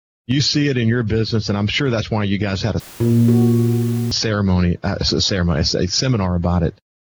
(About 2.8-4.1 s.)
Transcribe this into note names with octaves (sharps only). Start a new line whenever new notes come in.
A#2
F#4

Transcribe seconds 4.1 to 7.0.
ceremony, uh, a ceremony, a seminar about it.